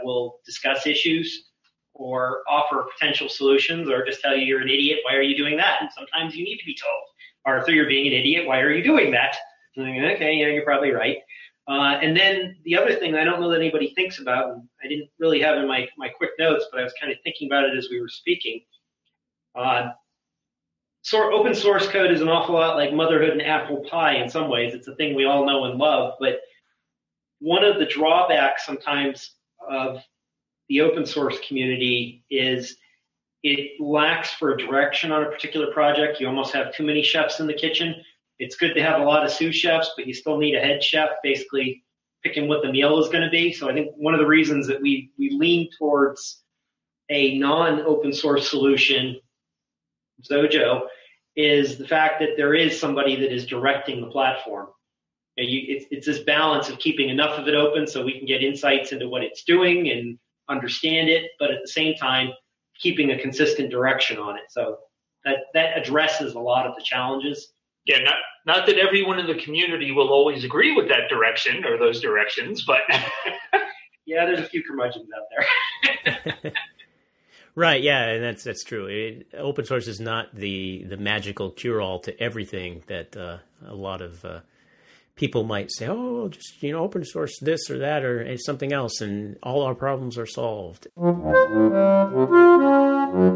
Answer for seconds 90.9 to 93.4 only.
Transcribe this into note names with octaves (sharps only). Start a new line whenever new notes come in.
F3
D#2
C5
A2
G3
C3
F4
C#4
F#2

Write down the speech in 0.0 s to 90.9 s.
will discuss issues or offer potential solutions or just tell you you're an idiot, why are you doing that? And sometimes you need to be told. Arthur, you're being an idiot, why are you doing that? okay, yeah, you're probably right. Uh, and then the other thing I don't know that anybody thinks about, and I didn't really have in my, my quick notes, but I was kind of thinking about it as we were speaking. Uh, so open source code is an awful lot like motherhood and apple pie in some ways. It's a thing we all know and love, but one of the drawbacks sometimes of the open source community is it lacks for direction on a particular project. You almost have too many chefs in the kitchen it's good to have a lot of sous chefs, but you still need a head chef basically picking what the meal is going to be. So I think one of the reasons that we, we lean towards a non open source solution, Xojo, is the fact that there is somebody that is directing the platform. You it's, it's this balance of keeping enough of it open so we can get insights into what it's doing and understand it, but at the same time, keeping a consistent direction on it. So that, that addresses a lot of the challenges. Yeah, not not that everyone in the community will always agree with that direction or those directions, but yeah, there's a few curmudgeons out there. right. Yeah, and that's that's true. It, open source is not the the magical cure all to everything that uh, a lot of uh, people might say. Oh, just you know, open source this or that or something else, and all our problems are solved.